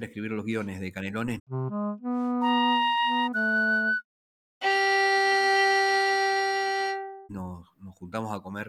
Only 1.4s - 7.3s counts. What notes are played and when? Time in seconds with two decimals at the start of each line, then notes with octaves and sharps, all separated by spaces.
1.50 C3
1.70 G#3
2.01 B3
2.42 A#5
3.02 B3
3.34 A3 F#6
4.62 G4 F6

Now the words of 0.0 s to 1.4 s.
a escribir los guiones de Canelones,